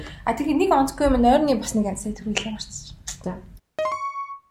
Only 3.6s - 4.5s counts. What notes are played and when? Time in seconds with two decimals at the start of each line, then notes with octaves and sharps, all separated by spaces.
3.79 D#5
3.85 C6
3.92 C#6